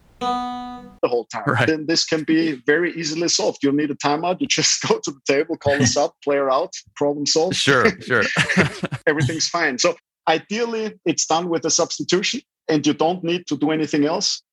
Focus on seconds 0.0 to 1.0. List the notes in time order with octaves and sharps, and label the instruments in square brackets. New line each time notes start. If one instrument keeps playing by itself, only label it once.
[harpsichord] B3